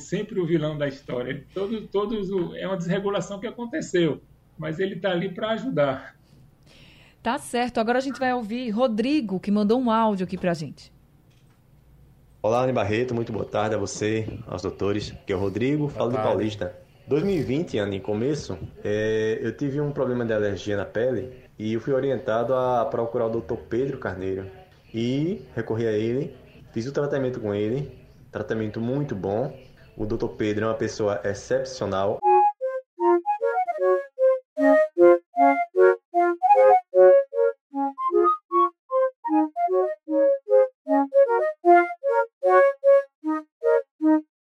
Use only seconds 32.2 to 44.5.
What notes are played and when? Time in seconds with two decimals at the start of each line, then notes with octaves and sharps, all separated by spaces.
32.23 F#4 G#5
32.61 C5
33.00 F4 A#5
33.27 G#5
33.40 A#4 C#5
33.54 F#5
33.66 F5
33.72 D#5
33.79 F#4 C#5
34.18 C5
34.58 C#4 D#5
34.97 F4 C5
35.36 C#4 F5
35.75 F#4 A#4 C#5
36.14 F4 F5
36.42 F#5
36.48 G#5
36.55 G#4 C5 F#5
36.68 F#5
36.93 F#4 C#5
37.34 A#4 C#5
37.72 C#4
37.99 C6
38.11 F4 G#4
38.24 D#6
38.51 F4 C#6
38.91 C5 C6
39.24 A#5
39.29 D#4 G#5
39.56 F5
39.68 F#4 C#5
39.82 D#5
40.08 D#4 C#5
40.47 G#4 C5
40.87 C#4 D#5
41.13 C#5
41.26 F#4 A#4
41.39 D#5
41.65 F4 F5
42.04 A#4 C#5
42.43 F#4 C#5
42.84 C#5
43.23 D#4
43.62 A#4 C#5 D#5
44.01 D#4